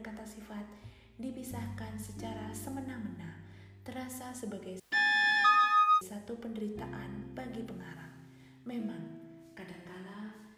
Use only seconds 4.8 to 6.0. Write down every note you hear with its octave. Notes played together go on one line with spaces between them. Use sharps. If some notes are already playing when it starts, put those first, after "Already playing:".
G#5 A6
D#6